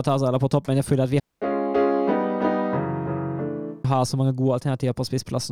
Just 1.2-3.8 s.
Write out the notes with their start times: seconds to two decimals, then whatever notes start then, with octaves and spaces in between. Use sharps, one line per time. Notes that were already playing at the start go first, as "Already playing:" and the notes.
1.42 G#3 C#4 F4 G#4
1.74 G#3 C#4 F4 G#4
2.07 G3 B3 D#4
2.40 G3 B3 D#4
2.73 F#2 C#3 E3
3.06 F#2 C#3 E3
3.39 E3 A3 D4